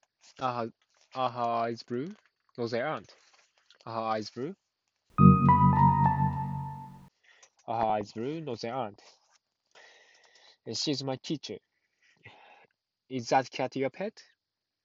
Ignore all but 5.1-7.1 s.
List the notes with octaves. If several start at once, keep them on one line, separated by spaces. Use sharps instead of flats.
F2 C#3 F#3 A#3 D#6
B5
A5
A#5
A5